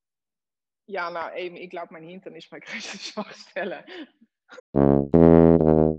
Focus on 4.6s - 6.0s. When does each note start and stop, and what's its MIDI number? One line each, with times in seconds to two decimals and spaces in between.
4.75 4.99 37
5.14 5.54 40
5.60 5.87 39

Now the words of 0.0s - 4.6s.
ja, na eben, ich glaube, mein Hintern ist meine größte Schwachstelle.